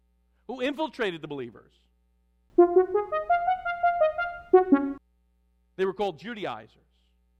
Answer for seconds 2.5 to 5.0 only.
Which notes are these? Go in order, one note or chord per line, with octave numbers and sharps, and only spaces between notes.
F4
F#4
G#4
D#5
F5
F#5
F5
F5
D#5
F5
F#4
C#4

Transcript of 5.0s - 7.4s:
They were called Judaizers.